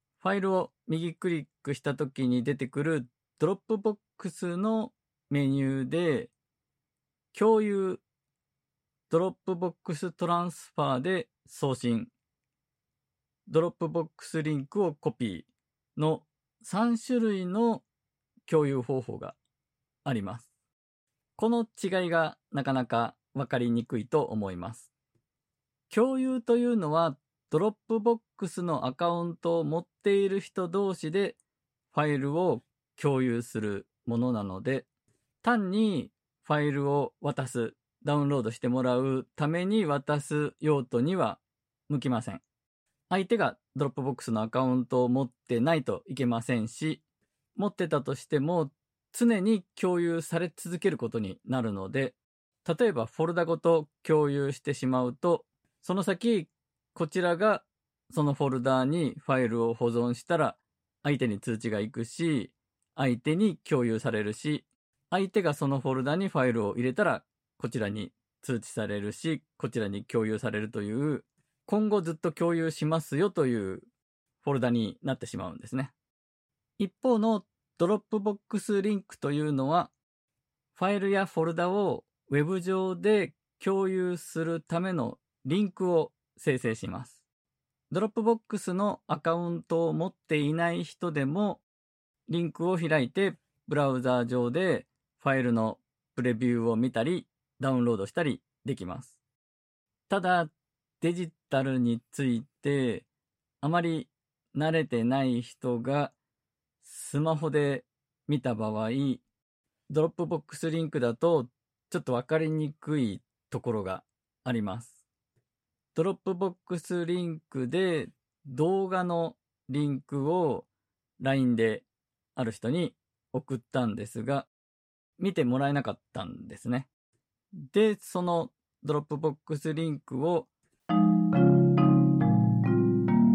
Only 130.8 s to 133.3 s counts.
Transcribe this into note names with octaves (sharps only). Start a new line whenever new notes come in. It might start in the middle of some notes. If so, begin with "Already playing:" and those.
F3 G#3 D#4
C#3 F3 G#3 C#4 F4
C#3 F3 G#3 C4 D#4
A#2 F3 G#3
G3 C4 F4
D#3 G3 A#3